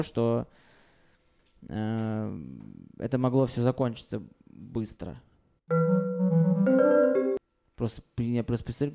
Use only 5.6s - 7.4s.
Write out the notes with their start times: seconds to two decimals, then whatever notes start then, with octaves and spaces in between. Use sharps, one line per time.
5.70 E3 B4
5.87 F#3
6.19 F#3
6.30 E3
6.43 F#3
6.54 G3
6.66 C4 C5
6.79 B4 D5
6.83 D4
6.91 B4 D5
6.99 C4 C5
7.15 C4 G4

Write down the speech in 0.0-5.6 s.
что это могло все закончиться быстро.